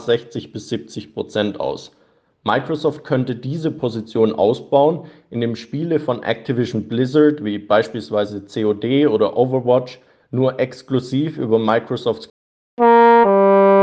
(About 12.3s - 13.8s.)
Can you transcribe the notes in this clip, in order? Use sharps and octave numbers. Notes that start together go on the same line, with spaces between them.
A#3
G3